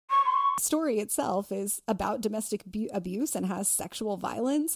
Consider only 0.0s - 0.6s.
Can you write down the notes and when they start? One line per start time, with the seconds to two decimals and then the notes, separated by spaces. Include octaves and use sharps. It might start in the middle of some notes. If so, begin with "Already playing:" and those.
0.10 C#6
0.25 C6
0.37 C#6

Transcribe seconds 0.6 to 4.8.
story itself, is about domestic abu- abuse and has sexual violence.